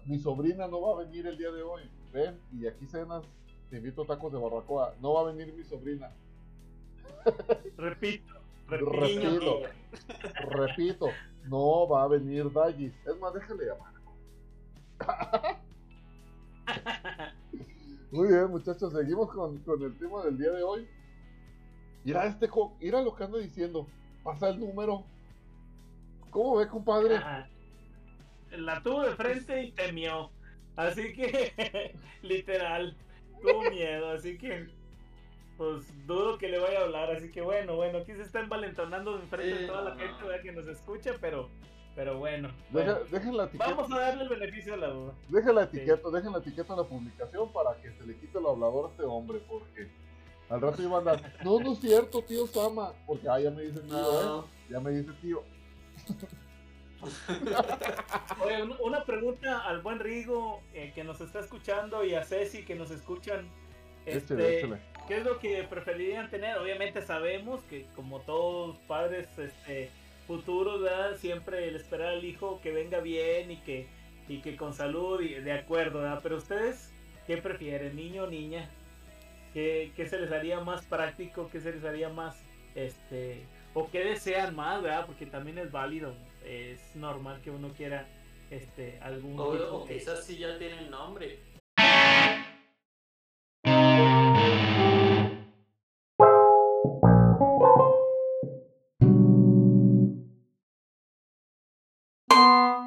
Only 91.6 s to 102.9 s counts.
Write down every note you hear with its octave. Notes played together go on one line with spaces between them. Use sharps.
A3 C#4
C3 D#4
A#4
G#2 A3
G4
G#4 C5 E5
A#1
C#4
B4 C5 A5
C5
B2 D3 F#3 G3
B3 C6